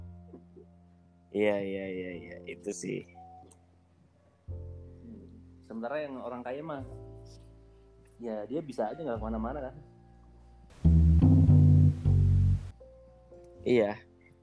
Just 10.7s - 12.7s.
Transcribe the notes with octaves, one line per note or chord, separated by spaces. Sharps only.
D#2 E3
F#2 D#3 B3 C4
F#2 D3 B3
F#1